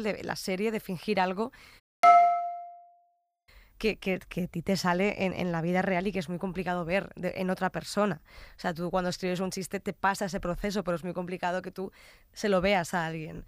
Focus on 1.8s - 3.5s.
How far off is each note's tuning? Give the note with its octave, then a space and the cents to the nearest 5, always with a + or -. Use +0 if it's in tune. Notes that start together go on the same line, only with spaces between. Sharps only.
F5 +0 E6 -10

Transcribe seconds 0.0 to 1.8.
de la serie, de fingir algo